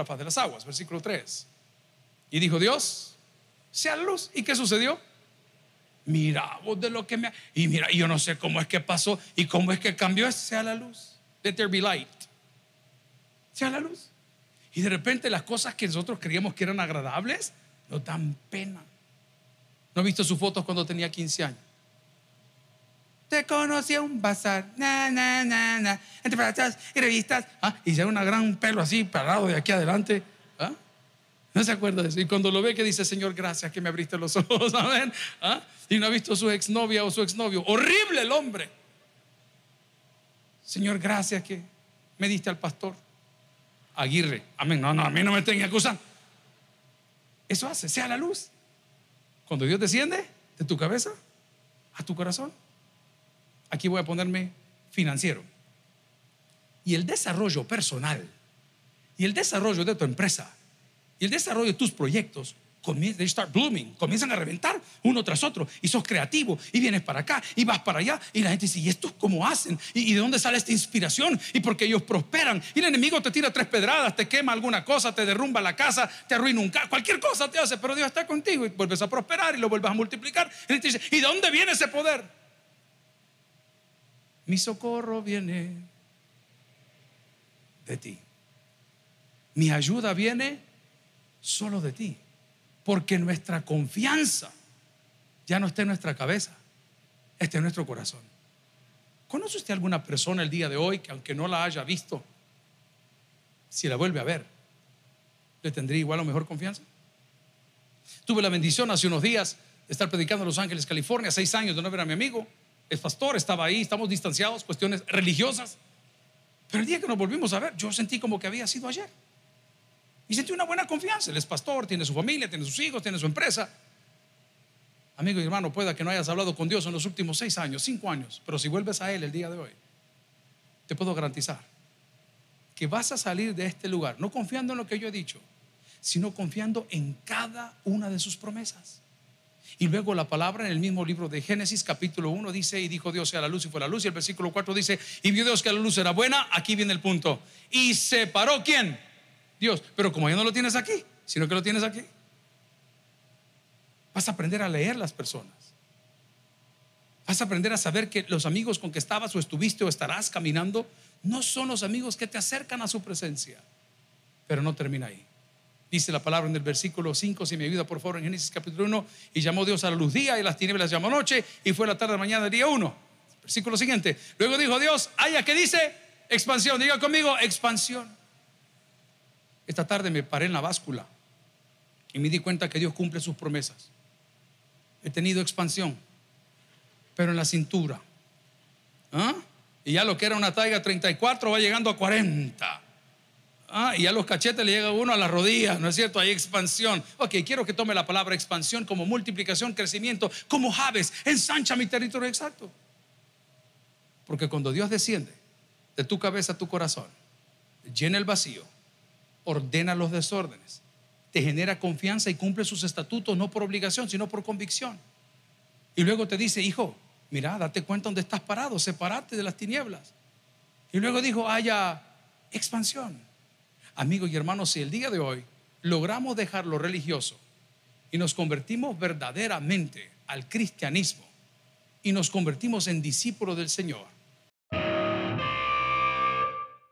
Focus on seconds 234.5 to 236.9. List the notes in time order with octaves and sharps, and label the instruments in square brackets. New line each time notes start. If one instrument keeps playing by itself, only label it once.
[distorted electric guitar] A2 F#3 [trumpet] D#5
[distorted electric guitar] C5 D5 [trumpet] D6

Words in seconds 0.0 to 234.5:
la faz de las aguas. Versículo 3. Y dijo Dios, sea la luz. ¿Y qué sucedió? Mira vos de lo que me... Y mira, yo no sé cómo es que pasó y cómo es que cambió. Sea la luz. Let there be light. Sea la luz. Y de repente las cosas que nosotros creíamos que eran agradables nos dan pena. ¿No he visto sus fotos cuando tenía 15 años? Te conocí a un bazar, na, na, na, na, entre y revistas, ¿ah? y ya una gran pelo así parado de aquí adelante. ¿ah? No se acuerda de eso. Y cuando lo ve que dice, Señor, gracias que me abriste los ojos, amén. ¿Ah? Y no ha visto a su exnovia o su exnovio. Horrible el hombre. Señor, gracias que me diste al pastor. Aguirre. Amén. No, no, a mí no me tengan acusando. Eso hace, sea la luz. Cuando Dios desciende de tu cabeza a tu corazón, aquí voy a ponerme financiero. Y el desarrollo personal y el desarrollo de tu empresa y el desarrollo de tus proyectos comienzan a reventar uno tras otro y sos creativo y vienes para acá y vas para allá y la gente dice, ¿y estos cómo hacen? ¿Y, de dónde sale esta inspiración? Y porque ellos prosperan y el enemigo te tira tres pedradas, te quema alguna cosa, te derrumba la casa, te arruina un carro, cualquier cosa te hace, pero Dios está contigo y vuelves a prosperar y lo vuelves a multiplicar. Y te dice, ¿y de dónde viene ese poder? Mi socorro viene de ti. Mi ayuda viene solo de ti. Porque nuestra confianza ya no está en nuestra cabeza, está en nuestro corazón. ¿Conoce usted alguna persona el día de hoy que aunque no la haya visto, si la vuelve a ver, le tendría igual o mejor confianza? Tuve la bendición hace unos días de estar predicando en Los Ángeles, California, seis años de no ver a mi amigo. Es pastor, estaba ahí, estamos distanciados, cuestiones religiosas. Pero el día que nos volvimos a ver, yo sentí como que había sido ayer. Y sentí una buena confianza. Él es pastor, tiene su familia, tiene sus hijos, tiene su empresa. Amigo y hermano, pueda que no hayas hablado con Dios en los últimos seis años, cinco años, pero si vuelves a Él el día de hoy, te puedo garantizar que vas a salir de este lugar, no confiando en lo que yo he dicho, sino confiando en cada una de sus promesas. Y luego la palabra en el mismo libro de Génesis capítulo 1 dice, y dijo Dios sea la luz y fue la luz, y el versículo 4 dice, y vio Dios que la luz era buena, aquí viene el punto. Y separó quién? Dios. Pero como ya no lo tienes aquí, sino que lo tienes aquí, vas a aprender a leer las personas. Vas a aprender a saber que los amigos con que estabas o estuviste o estarás caminando no son los amigos que te acercan a su presencia. Pero no termina ahí. Dice la palabra en el versículo 5, si me ayuda por favor en Génesis capítulo 1, y llamó Dios a la luz día y las tinieblas llamó noche y fue la tarde, mañana, día 1. Versículo siguiente. Luego dijo Dios, haya que dice expansión, diga conmigo expansión. Esta tarde me paré en la báscula y me di cuenta que Dios cumple sus promesas. He tenido expansión, pero en la cintura. ¿Ah? Y ya lo que era una taiga 34 va llegando a 40. Ah, y a los cachetes le llega uno a las rodillas, ¿no es cierto? Hay expansión. Ok, quiero que tome la palabra expansión como multiplicación, crecimiento, como Javes, ensancha mi territorio exacto. Porque cuando Dios desciende de tu cabeza a tu corazón, llena el vacío, ordena los desórdenes, te genera confianza y cumple sus estatutos no por obligación, sino por convicción. Y luego te dice, hijo, mira, date cuenta dónde estás parado, separate de las tinieblas. Y luego dijo, haya expansión. Amigos y hermanos, si el día de hoy logramos dejar lo religioso y nos convertimos verdaderamente al cristianismo y nos convertimos en discípulos del Señor,